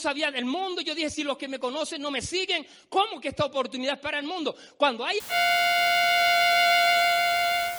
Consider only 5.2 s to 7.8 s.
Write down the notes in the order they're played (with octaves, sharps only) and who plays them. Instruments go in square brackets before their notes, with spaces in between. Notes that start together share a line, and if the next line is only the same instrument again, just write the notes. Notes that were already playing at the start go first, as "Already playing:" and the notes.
[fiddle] F5 F#5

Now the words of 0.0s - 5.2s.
sabía del mundo. Yo dije, si los que me conocen no me siguen, ¿cómo que esta oportunidad es para el mundo? Cuando hay